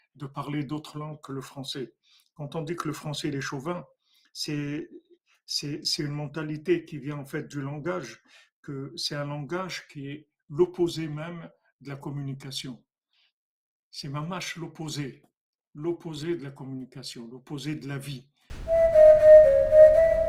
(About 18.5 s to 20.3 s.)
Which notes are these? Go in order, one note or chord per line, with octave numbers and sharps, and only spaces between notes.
E5
D#5
D#5
C#5
D#5
E5